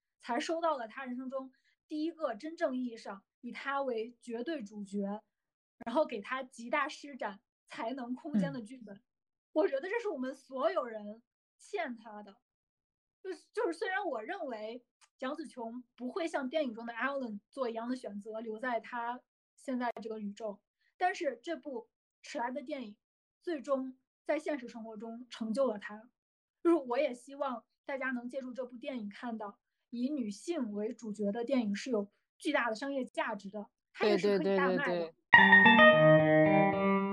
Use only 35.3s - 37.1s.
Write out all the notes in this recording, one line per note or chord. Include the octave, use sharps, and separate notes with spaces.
A#5
G3 A5
A#5
A#3 A5
D#5
D#3
D#3
G3
G3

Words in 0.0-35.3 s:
才收到了他人生中第一个真正意义上以他为绝对主角，然后给他极大施展才能空间的剧本。我觉得这是我们所有人欠他的。就是就是，虽然我认为 蒋紫琼不会像电影中的 Alan 做一样的选择，留在他 现在这个宇宙，但是这部迟来的电影最终在现实生活中成就了他。就是我也希望。大家能借助这部电影看到以女性为主角的电影是有巨大的商业价值的，它也是可以大卖的，